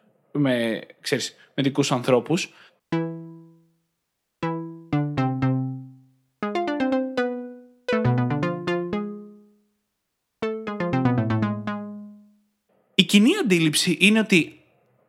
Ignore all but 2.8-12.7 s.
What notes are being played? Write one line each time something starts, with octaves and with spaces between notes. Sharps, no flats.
E3 E4
E3 E4
D3 D4
C3 C4
C3 C4
G#3 G#4
F4 F5
D4 D5
C4 C5
C4 C5
B3 B4
B4
A3 A4
B2 B3
B2 B3
D3 D4
F3 F4
F3 F4
G#3 G#4
A3 A4
G#3 G#4
F3 F4
C3 C4
B2 B3
A2 A3
A2 A3
G#3
G#3